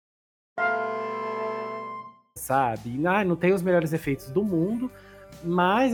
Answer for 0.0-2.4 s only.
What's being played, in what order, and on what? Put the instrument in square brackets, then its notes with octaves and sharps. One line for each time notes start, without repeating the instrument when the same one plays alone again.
[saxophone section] B2 G3 A3 [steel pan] F5 [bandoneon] C6